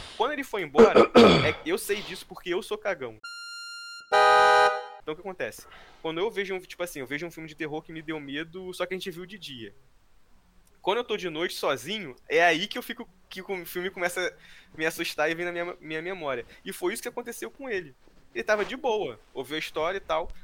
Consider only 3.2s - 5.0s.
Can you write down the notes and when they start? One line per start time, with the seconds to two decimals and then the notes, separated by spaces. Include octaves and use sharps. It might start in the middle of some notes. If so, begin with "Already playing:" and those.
3.24 F6
4.12 G#4 B4 D#5 G5 F6